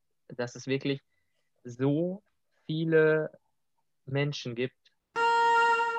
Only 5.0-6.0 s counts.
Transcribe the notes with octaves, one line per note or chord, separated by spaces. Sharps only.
A#4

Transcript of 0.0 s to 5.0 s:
dass es wirklich so viele Menschen gibt,